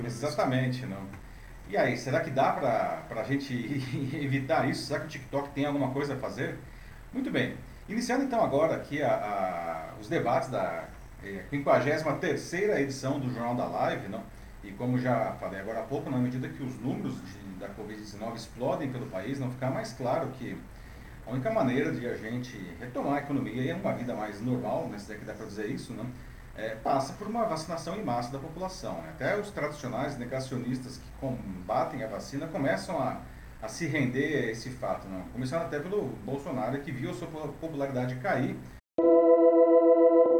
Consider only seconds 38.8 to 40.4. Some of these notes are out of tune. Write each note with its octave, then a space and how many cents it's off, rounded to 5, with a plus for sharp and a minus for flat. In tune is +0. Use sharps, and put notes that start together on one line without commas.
E4 +40 B4 +20 E5 +5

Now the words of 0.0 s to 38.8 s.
Exatamente, não. E aí, será que dá para a gente evitar isso? Será que o TikTok tem alguma coisa a fazer? Muito bem. Iniciando então agora aqui a, a, os debates da é, 53 edição do Jornal da Live, não? E como já falei agora há pouco, na medida que os números de, da Covid-19 explodem pelo país, não ficar mais claro que a única maneira de a gente retomar a economia e uma vida mais normal, né, se é que dá para dizer isso, né, é, passa por uma vacinação em massa da população. Né? Até os tradicionais negacionistas que combatem a vacina começam a, a se render a esse fato. Né? Começando até pelo Bolsonaro, que viu a sua popularidade cair